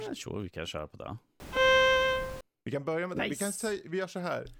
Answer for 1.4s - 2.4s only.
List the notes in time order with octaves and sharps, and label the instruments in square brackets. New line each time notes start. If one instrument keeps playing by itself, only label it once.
[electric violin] C5